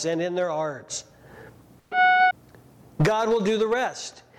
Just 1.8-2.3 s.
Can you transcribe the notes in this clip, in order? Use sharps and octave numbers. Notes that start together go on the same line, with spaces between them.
F#5